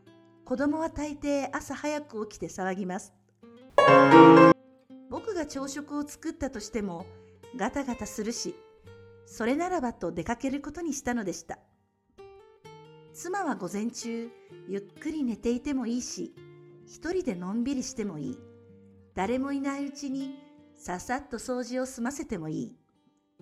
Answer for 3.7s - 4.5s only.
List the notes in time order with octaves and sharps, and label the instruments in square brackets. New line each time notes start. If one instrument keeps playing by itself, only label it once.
[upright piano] C#5
C#3 C5
E3 A#4
C5